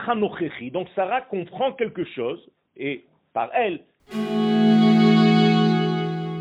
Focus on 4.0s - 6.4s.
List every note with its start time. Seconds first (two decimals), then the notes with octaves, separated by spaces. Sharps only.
4.12 E3 A3 F#4 G#4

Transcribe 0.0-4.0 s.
Donc Sarah comprend quelque chose, et par elle,